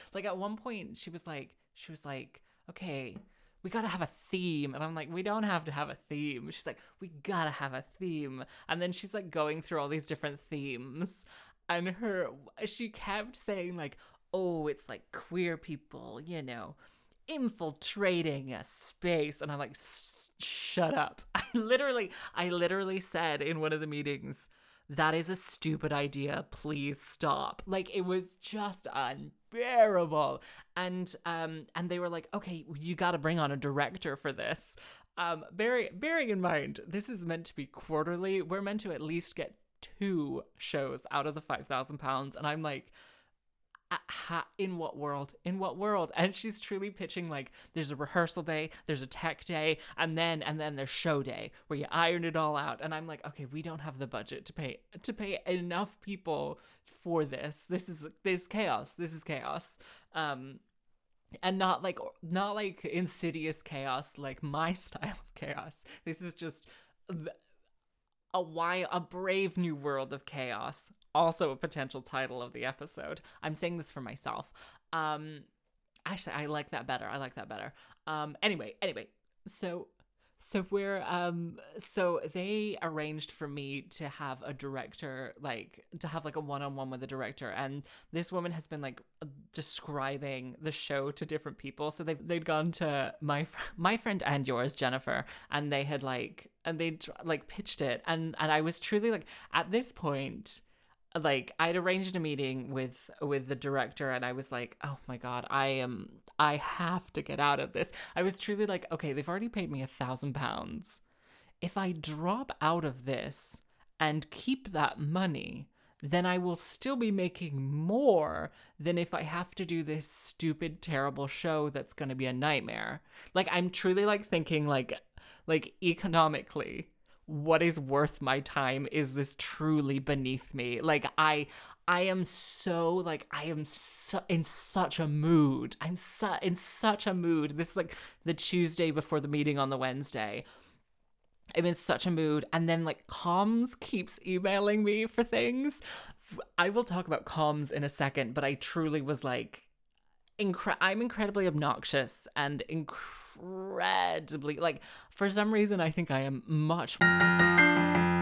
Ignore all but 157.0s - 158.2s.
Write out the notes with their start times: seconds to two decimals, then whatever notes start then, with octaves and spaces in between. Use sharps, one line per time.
157.01 F2 F6 A#6
157.20 F2 F6 A#6
157.39 F3 F6 A#6
157.58 D4 G6 C7
157.77 F2
157.95 F2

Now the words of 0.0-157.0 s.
Like at one point, she was like she was like, okay, we gotta have a theme, and I'm like, we don't have to have a theme. She's like, we gotta have a theme, and then she's like going through all these different themes, and her she kept saying like, oh, it's like queer people, you know infiltrating a space. And i'm like shut up. I literally i literally said in one of the meetings that is a stupid idea. Please stop. Like it was just unbearable. And um and they were like okay you got to bring on a director for this. Um bearing bearing in mind this is meant to be quarterly. We're meant to at least get two shows out of the 5000 pounds. And i'm like in what world? In what world? And she's truly pitching like there's a rehearsal day there's a tech day and then and then there's show day where you iron it all out. And i'm like okay we don't have the budget to pay to pay enough people for this. This is this chaos. This is chaos. Um and not like not like insidious chaos like my style of chaos. This is just a why a brave new world of chaos also a potential title of the episode. I'm saying this for myself. Um actually i like that better. I like that better. Um anyway anyway so so we're um so they arranged for me to have a director like to have like a one-on-one with a director. And this woman has been like describing the show to different people. So they've they'd gone to my my friend and yours Jennifer and they had like and they like pitched it. And and I was truly like at this point like I'd arranged a meeting with with the director and I was like, "Oh my god, I am I have to get out of this." I was truly like, "Okay, they've already paid me a 1000 pounds. If I drop out of this and keep that money, then I will still be making more than if I have to do this stupid terrible show that's going to be a nightmare." Like I'm truly like thinking like like economically what is worth my time is this truly beneath me. Like i i am so like i am so in such a mood. I'm su- in such a mood. This is like the tuesday before the meeting on the wednesday. I'm in such a mood. And then like comms keeps emailing me for things. I will talk about comms in a second but i truly was like incre- I'm incredibly obnoxious and incredibly like for some reason I think I am much